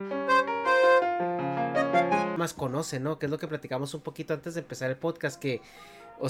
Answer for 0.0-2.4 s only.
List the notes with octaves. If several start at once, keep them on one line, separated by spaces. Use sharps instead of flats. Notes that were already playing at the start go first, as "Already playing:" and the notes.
Already playing: G3
C#4
C#4 C5
A#4
F4 C5
F4
F4
F3
C#3
A#3
C#4 D#5
F3 F5
G#3 G#5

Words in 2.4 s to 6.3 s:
más conocen, ¿no? Que es lo que platicamos un poquito antes de empezar el podcast, que, o